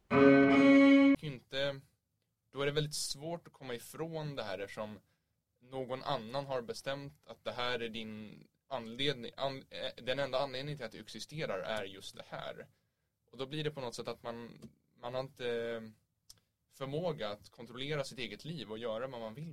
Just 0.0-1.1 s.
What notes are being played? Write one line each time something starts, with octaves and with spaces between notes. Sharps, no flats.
C#3
C#4